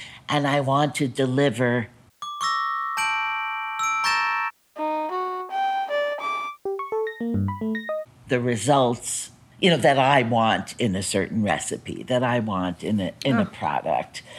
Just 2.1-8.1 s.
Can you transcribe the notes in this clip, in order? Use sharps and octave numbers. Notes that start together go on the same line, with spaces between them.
D6
C#6 D6 E6 A#6
A5 G6 D7 F#7
E6 D7
A#5 C#6 G6 A6 A#6 E7
D#4
F#4
G5
D5
D6
G4
C#6
A4
A#6
A#3
G2
B5
A3
A#6
D#5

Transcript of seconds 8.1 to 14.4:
the results you know that I want in a certain recipe, that I want in a in oh. a product.